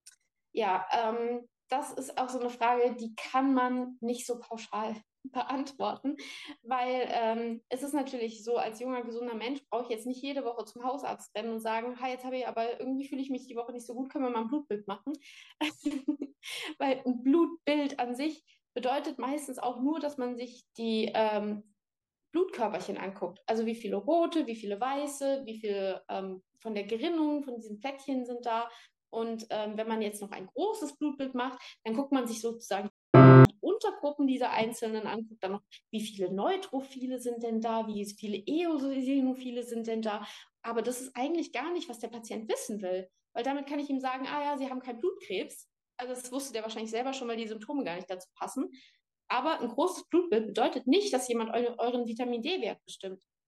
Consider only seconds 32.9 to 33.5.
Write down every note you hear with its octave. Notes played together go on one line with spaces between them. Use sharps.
C3 F3